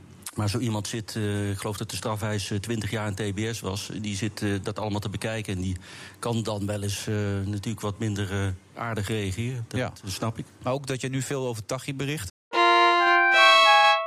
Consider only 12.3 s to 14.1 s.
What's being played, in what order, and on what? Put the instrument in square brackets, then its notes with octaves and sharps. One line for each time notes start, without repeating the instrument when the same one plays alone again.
[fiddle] F4 [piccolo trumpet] A#4
[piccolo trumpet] G5
[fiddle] E5 C#6
[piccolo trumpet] G#5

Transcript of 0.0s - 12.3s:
Maar zo iemand zit, uh, ik geloof dat de strafwijs 20 jaar in TBS was... die zit uh, dat allemaal te bekijken. En die kan dan wel eens uh, natuurlijk wat minder aardig reageren. Dat, ja. snap ik. Maar ook dat je nu veel over Taghi bericht...